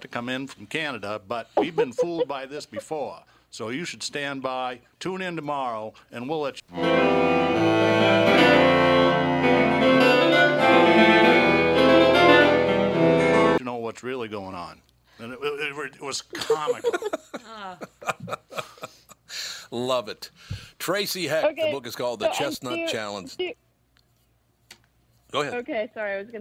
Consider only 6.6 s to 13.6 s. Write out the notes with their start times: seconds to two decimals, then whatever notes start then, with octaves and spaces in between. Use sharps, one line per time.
6.69 F2 E3
6.83 A3 C4
6.95 G3 B3
7.47 A2 E3
7.78 G3
7.86 A3
7.99 G3
8.12 A3
8.25 F2 D3 F3 G3 B3
8.32 E4
8.38 B3 D4
8.52 A3 C4
9.02 F2 D3 F3
9.41 G3 B3
9.55 A3
9.68 A3
9.80 D2 C3 F3 A3 C4
10.00 B3 D4
10.19 C4 E4
10.32 D4 F4
10.58 A2 F3 A3 C4
10.71 G3 B3
10.84 A3
10.97 A3
11.10 A3
11.23 G3 B3
11.36 E2 B2
11.75 A3 C4
11.87 C4 E4
12.00 C4 E4
12.13 E2 B2 D4 F4
12.27 B3 D4
12.39 G3 B3
12.66 G3
12.91 E2 C3 E3
13.19 G3
13.31 A3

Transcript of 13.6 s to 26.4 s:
you know what's really going on. And it, it- it was comical. Ah. Love it. Tracy Hecht. Okay, The book is called The so, Chestnut you- Challenge. you- Go ahead. Okay, sorry. I was going